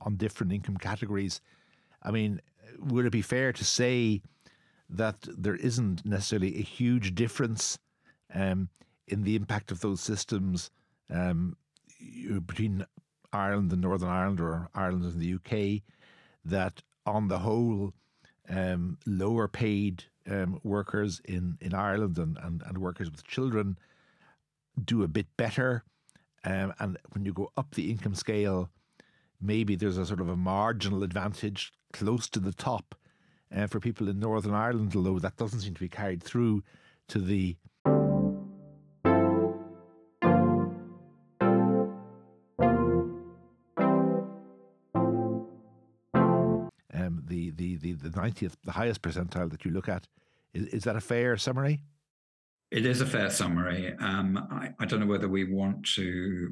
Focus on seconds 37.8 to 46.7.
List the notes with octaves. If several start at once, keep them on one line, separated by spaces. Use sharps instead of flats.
D2 D3 G3 C4
G2 F3 C4 E4 A4
G2 D3 F3 A#3 F4
A#2 G3 C4 F4 A4
E2 C3 F3 A#3 F4
E3 G3 C4
A2 F3 C4
E2 C3 F3 A3 C4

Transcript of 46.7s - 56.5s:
um, the, the the the ninetieth, the highest percentile that you look at. Is, is that a fair summary? It is a fair summary. Um, I, I, don't know whether we want to